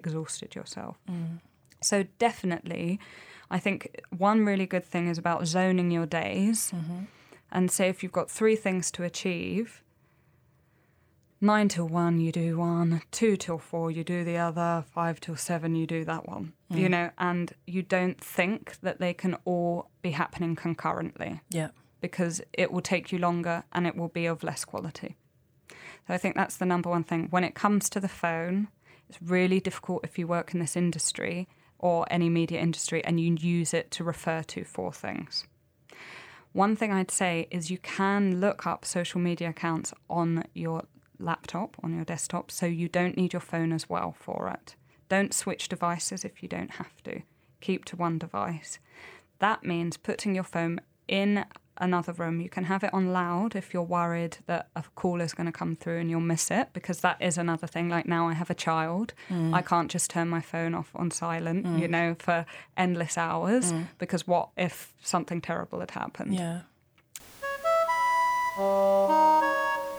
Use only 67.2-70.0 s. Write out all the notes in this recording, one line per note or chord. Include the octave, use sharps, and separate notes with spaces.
C#5
E5
B5
G3
D#4
C#5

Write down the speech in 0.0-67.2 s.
exhausted yourself. Mm. So definitely, I think one really good thing is about zoning your days. Mm-hmm. And say if you've got three things to achieve, nine till one, you do one, two till four, you do the other, five till seven, you do that one. Mm. You know, and you don't think that they can all be happening concurrently Yeah. because it will take you longer and it will be of less quality. So I think that's the number one thing. When it comes to the phone, it's really difficult if you work in this industry or any media industry and you use it to refer to for things. One thing I'd say is you can look up social media accounts on your laptop, on your desktop, so you don't need your phone as well for it. Don't switch devices if you don't have to. Keep to one device. That means putting your phone in another room. You can have it on loud if you're worried that a call is going to come through and you'll miss it, because that is another thing. Like now, I have a child. Mm. I can't just turn my phone off on silent, you mm. know, for endless hours, mm. because what if something terrible had happened? Yeah.